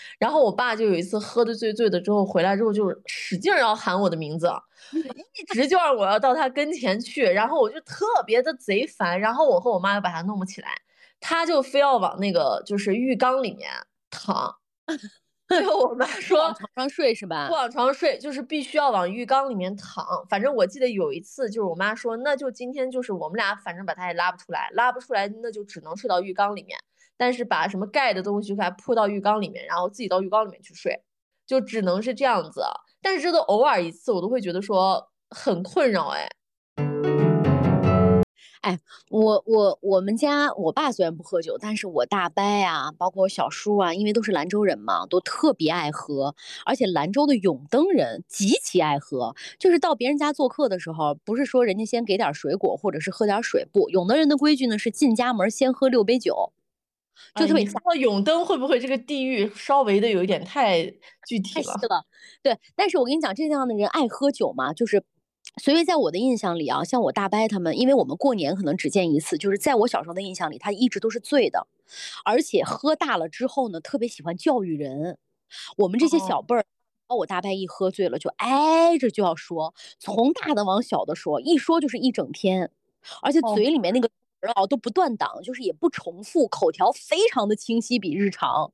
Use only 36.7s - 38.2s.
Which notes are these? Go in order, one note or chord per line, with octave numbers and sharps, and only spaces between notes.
D3 B3
D#4 F#4
E3 G3 G#3
F#2 C#3 B3 C4
B2 D#3 E3 F#3 G3
F#2 A2 E5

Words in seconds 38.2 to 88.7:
哎，我我我们家我爸虽然不喝酒，但是我大伯啊，包括我小叔啊，因为都是兰州人嘛，都特别爱喝。而且兰州的永登人极其爱喝，就是到别人家做客的时候，不是说人家先给点水果或者是喝点水，不，永登人的规矩呢是进家门先喝六杯酒，就特别。说永登会不会这个地域稍微的有一点太具体了？是的，对。但是我跟你讲，这样的人爱喝酒嘛，就是。所以在我的印象里啊，像我大伯他们，因为我们过年可能只见一次，就是在我小时候的印象里，他一直都是醉的，而且喝大了之后呢，特别喜欢教育人。我们这些小辈儿，我大伯一喝醉了就挨着就要说，从大的往小的说，一说就是一整天，而且嘴里面那个啊都不断档，就是也不重复，口条非常的清晰，比日常。